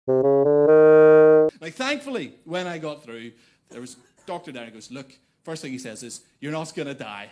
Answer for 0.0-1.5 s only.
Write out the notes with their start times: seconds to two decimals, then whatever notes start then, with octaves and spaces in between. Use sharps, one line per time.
0.08 C3
0.23 C#3
0.45 D3
0.67 D#3